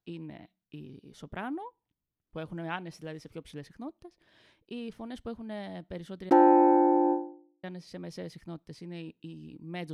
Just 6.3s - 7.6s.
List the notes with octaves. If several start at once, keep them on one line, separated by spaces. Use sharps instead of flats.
D4 F4 C5 G5 A5